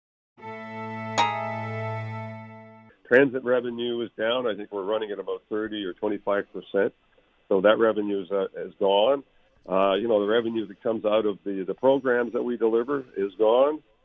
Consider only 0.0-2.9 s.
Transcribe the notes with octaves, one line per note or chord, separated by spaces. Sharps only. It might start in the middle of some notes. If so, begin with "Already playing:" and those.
A2 A4 E5
G#3 A#5